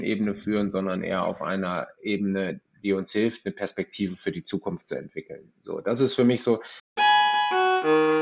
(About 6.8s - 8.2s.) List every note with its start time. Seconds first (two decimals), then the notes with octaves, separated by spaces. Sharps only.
6.98 G#5 B5
7.51 F#4
7.86 D#3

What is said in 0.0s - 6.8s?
Ebene führen, sondern eher auf einer Ebene, die uns hilft, eine Perspektive für die Zukunft zu entwickeln. So, das ist für mich so,